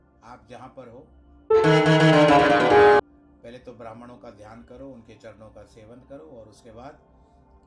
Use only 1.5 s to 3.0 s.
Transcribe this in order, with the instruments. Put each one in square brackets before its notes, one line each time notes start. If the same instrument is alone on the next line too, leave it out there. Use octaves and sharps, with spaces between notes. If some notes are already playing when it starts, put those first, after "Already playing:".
Already playing: [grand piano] A4
[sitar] D#3
D#3
D#3
D3
C#3
A#2
A#2
B2
[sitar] A#2 [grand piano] G#4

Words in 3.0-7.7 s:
पहले तो ब्राह्मणों का ध्यान करो, उनके चरणों का सेवन करो, और उसके बाद